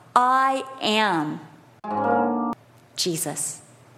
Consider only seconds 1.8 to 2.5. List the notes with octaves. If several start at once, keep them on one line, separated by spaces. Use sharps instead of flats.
G#3
G#2
C#4
A#3
D3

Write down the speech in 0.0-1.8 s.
I am